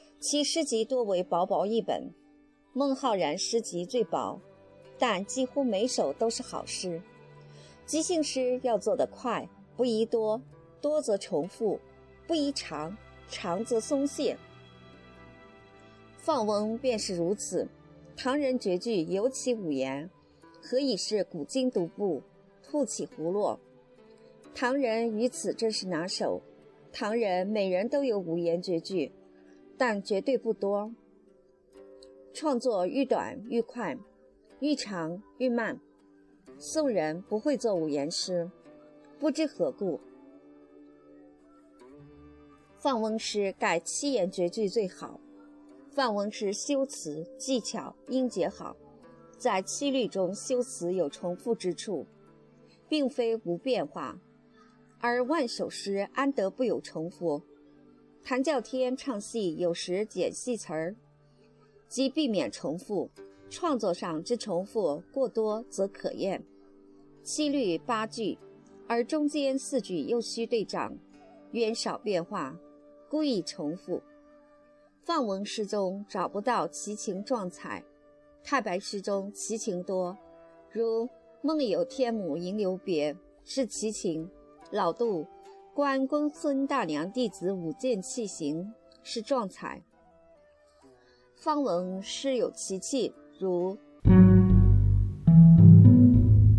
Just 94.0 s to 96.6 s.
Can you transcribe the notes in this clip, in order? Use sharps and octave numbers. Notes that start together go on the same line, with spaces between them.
G#1 C3 F#3
G1
E3
G#2 C3 E3 G3
A2 B3
D#1 G#1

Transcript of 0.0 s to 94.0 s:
其诗集多为薄薄一本。孟浩然诗集最薄，但几乎每首都是好诗。即兴诗要做得快，不宜多，多则重复；不宜长，长则松懈。放翁便是如此。唐人绝句尤其五言，何以是古今独步？吐起胡落。唐人于此真是拿手。唐人每人都有五言绝句，但绝对不多。创作愈短愈快，愈长愈慢。宋人不会做五言诗，不知何故。范翁诗改七言绝句最好。范翁诗修辞技巧音节好，在七律中修辞有重复之处。并非无变化，而万首诗安得不有重复？谭教天唱戏有时减戏词儿，即避免重复。创作上之重复过多则可厌。七律八句，而中间四句又需对仗，远少变化，故意重复。范文诗中找不到奇情壮彩，太白诗中奇情多，如。梦有天母吟留别是齐情，老杜观公孙大娘弟子舞剑器行是壮彩。方文诗有奇气，如